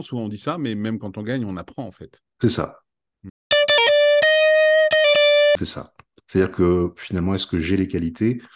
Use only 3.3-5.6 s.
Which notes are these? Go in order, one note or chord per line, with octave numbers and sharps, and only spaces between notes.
D5
D5
A#4
D5
D#5
D#5
D5
D5